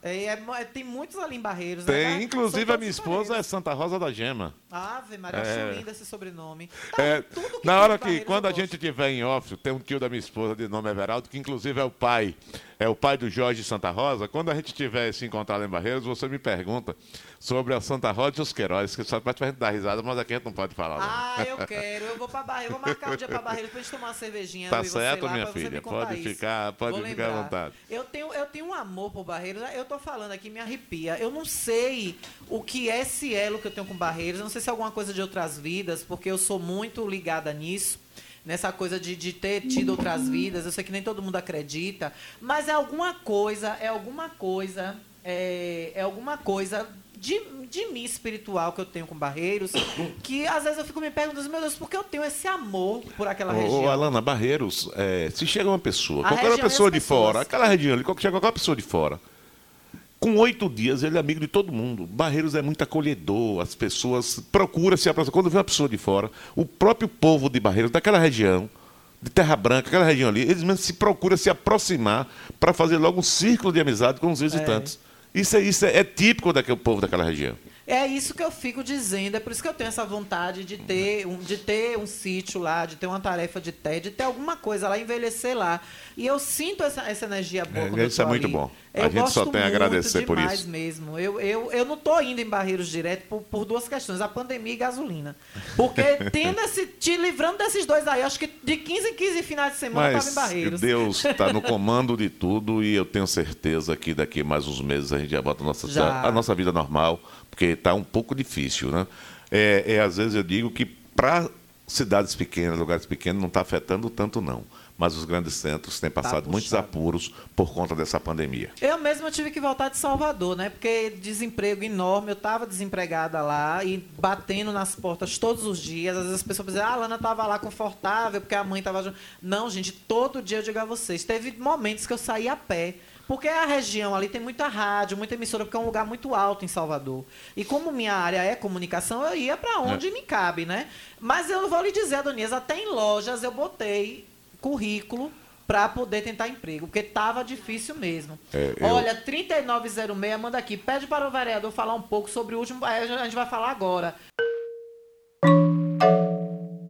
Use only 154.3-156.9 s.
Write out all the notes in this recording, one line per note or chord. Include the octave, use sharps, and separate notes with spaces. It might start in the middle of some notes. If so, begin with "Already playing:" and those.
A#4
E3 D4 C#5 C#6
F3 A4 C#5 E5 F#5 D6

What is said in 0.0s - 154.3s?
É, é- é- tem muitos ali em Barreiros. Tem, né? inclusive a minha esposa é Santa Rosa da Gema. Ave Maria, eu É. acho lindo esse sobrenome. É, que na hora que, Barreiros quando a gente tiver em off, tem um tio da minha esposa de nome Everaldo, que inclusive é o pai, é o pai do Jorge Santa Rosa. Quando a gente tiver se encontrar lá em Barreiros, você me pergunta sobre a Santa Rosa e os Queiroz, que só pode pra gente dar risada, mas aqui a gente não pode falar. não. Ah, eu quero. Eu vou pra Barreiros, vou marcar um dia pra Barreiros pra gente tomar uma cervejinha. Tá certo, lá, minha filha. Pode isso. ficar, pode Vou ficar à vontade. Eu tenho, eu tenho um amor por Barreiros. Eu tô falando aqui, me arrepia. Eu não sei o que é esse elo que eu tenho com Barreiros. Eu não sei se é alguma coisa de outras vidas, porque eu sou muito ligada nisso. Nessa coisa de, de ter tido outras vidas. Eu sei que nem todo mundo acredita. Mas é alguma coisa, é alguma coisa, é, é alguma coisa de, de mim espiritual que eu tenho com Barreiros, que às vezes eu fico me perguntando, meu Deus, por que eu tenho esse amor por aquela Ô, região? ô, Alana, Barreiros, é, se chega uma pessoa, A qualquer e pessoa de pessoas. fora, aquela região ali, chega qualquer pessoa de fora, com oito dias ele é amigo de todo mundo. Barreiros é muito acolhedor, as pessoas procuram se aproximar. Quando vem uma pessoa de fora, o próprio povo de Barreiros, daquela região, de Terra Branca, aquela região ali, eles mesmo se procuram se aproximar para fazer logo um círculo de amizade com os visitantes. Isso, é, isso é, é típico daquele povo daquela região. É isso que eu fico dizendo, é por isso que eu tenho essa vontade de ter um, de ter um sítio lá, de ter uma tarefa de ter, de ter alguma coisa lá, envelhecer lá. E eu sinto essa, essa energia boa É, isso é muito ali. bom. A Eu gente só tem a agradecer por isso. mesmo. Eu, eu, eu não tô indo em Barreiros direto por, por duas questões, a pandemia e gasolina. Porque tendo esse, te livrando desses dois aí, acho que de 15 em 15 finais de semana eu tava em Barreiros. Deus está no comando de tudo e eu tenho certeza que daqui mais uns meses a gente já volta a nossa, Já. a nossa vida normal, porque está um pouco difícil, né? É, é, às vezes eu digo que para cidades pequenas, lugares pequenos, não está afetando tanto não. Mas os grandes centros têm passado muitos puxado. apuros por conta dessa pandemia. Eu mesma tive que voltar de Salvador, né? Porque desemprego enorme, eu tava desempregada lá e batendo nas portas todos os dias. Às vezes as pessoas dizem, ah, a Lana tava lá confortável porque a mãe tava junto. Não, gente, todo dia eu digo a vocês, teve momentos que eu saí a pé. Porque a região ali tem muita rádio, muita emissora, porque é um lugar muito alto em Salvador. E como minha área é comunicação, eu ia para onde É. me cabe, né? Mas eu vou lhe dizer, Adonias, até em lojas eu botei currículo para poder tentar emprego, porque tava difícil mesmo. É, eu- Olha, 3906 manda aqui, pede para o vereador falar um pouco sobre o último, a gente vai falar agora,